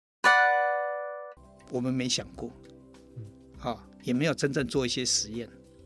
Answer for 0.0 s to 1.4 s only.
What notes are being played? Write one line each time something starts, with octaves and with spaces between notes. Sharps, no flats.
B4 D5 F#5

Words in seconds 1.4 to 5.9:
我们没想过，嗯，啊，也没有真正做一些实验。